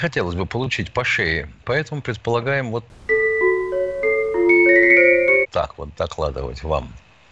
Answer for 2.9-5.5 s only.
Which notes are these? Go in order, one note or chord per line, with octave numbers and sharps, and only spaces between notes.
A4 B6
F#4
C#5
A4 C7
F4
C#7
C#5 A#6
B6
C7
C#7
C5 D7
G4 C#7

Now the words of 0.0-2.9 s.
хотелось бы получить по шее. Поэтому предполагаем вот